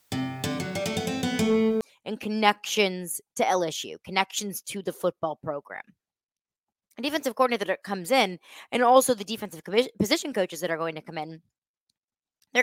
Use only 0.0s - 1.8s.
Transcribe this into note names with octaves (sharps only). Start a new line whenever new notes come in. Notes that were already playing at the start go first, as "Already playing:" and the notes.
C3
D3
F#3
G3
A3
B3
C4
B3
A3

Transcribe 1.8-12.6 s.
and connections to LSU, connections to the football program A defensive coordinator that comes in, and also the defensive position coaches that are going to come in, they're